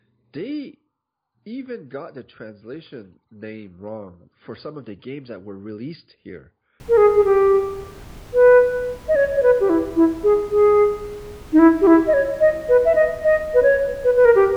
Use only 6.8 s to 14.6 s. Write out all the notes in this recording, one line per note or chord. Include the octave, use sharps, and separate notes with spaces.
A#4
G#4
G#4
G4
B4
D#5
C#5
C#5
B4
G4
E4
E4
G#4
G#4
D#4
E4
G4
E4
D#5
C#5
D#5
B4
E5
D#5
D#5
B4
C#5
B4
B4
A#4
G4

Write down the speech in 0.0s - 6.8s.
they even got the translation name wrong for some of the games that were released here.